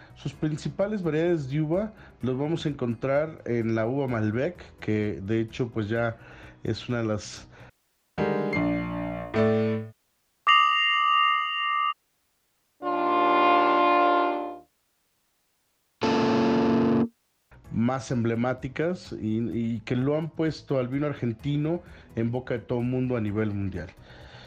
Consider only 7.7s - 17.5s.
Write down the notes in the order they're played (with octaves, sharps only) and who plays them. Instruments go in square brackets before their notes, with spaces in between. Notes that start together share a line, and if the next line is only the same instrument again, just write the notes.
[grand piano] D3 D#3 G3 G#3
A#1 D4 C7
A2 A3 D5
[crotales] D6 D#6 A#6 C7 F7 F#7
[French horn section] D#2 D4 F4
[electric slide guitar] A#3 C#4 F4 A4